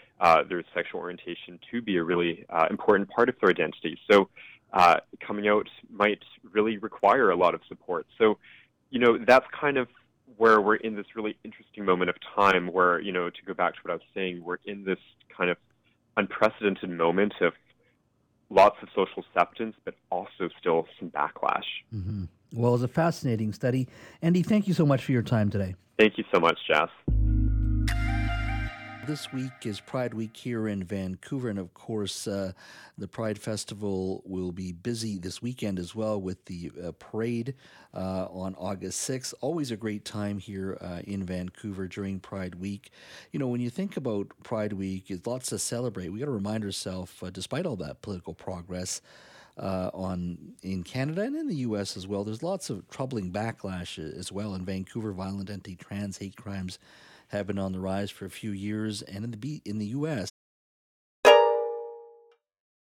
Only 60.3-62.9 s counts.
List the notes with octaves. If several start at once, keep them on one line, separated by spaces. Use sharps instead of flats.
G#4 A#4 B4 D5 A#5